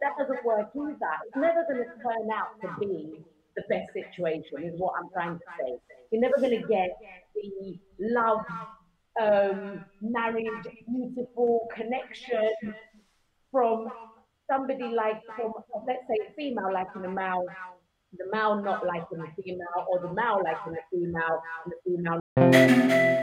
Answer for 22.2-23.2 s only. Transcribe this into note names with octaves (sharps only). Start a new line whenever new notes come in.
C3 F3
E5
B3
E5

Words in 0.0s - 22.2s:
That doesn't work either. It's never going to turn out to be the best situation, is what I'm trying to say. You're never going to get the love, um, married, beautiful connection from somebody like, from let's say, a female like in a male, the male not liking the female, or the male liking the female, and the female